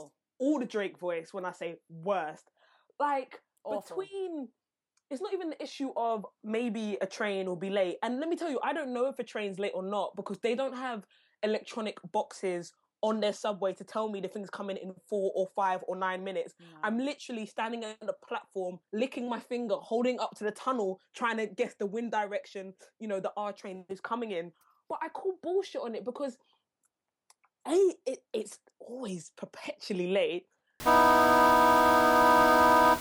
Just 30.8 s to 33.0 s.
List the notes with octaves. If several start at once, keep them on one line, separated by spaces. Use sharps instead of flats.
B3 D#4 E4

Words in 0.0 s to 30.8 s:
Worst. All the Drake voice when I say worst. Like Awful. between it's not even the issue of maybe a train will be late. And let me tell you, I don't know if a train's late or not because they don't have electronic boxes on their subway to tell me the thing's coming in four or five or nine minutes. I'm literally standing on the platform, licking my finger, holding up to the tunnel, trying to guess the wind direction, you know, the R train is coming in. But I call bullshit on it because A, it, it's always perpetually late.